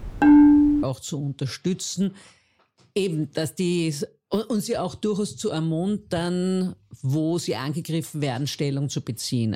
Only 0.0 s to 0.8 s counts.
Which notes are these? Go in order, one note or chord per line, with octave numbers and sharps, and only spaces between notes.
D4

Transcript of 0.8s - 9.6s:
auch zu unterstützen. Eben, dass die und sie auch durchaus zu ermuntern, wo sie angegriffen werden, Stellung zu beziehen.